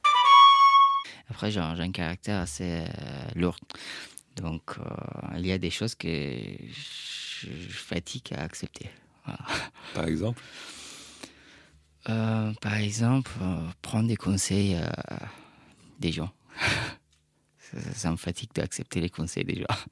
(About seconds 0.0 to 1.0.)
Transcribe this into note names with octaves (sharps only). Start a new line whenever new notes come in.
D6
B5
C#6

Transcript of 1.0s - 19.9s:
Après j'ai un, caractère assez euh, lourd. Donc euh, il y a des choses que je, je fatigue à accepter. Voilà. Par exemple? Euh, par exemple, euh, prendre des conseils des gens. ça, ça me fatigue d'accepter les conseils des gens.